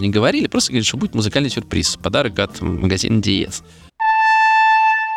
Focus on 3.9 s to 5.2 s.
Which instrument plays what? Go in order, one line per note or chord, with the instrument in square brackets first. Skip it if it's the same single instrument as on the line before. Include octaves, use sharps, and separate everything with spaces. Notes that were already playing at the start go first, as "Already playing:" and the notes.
[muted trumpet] A5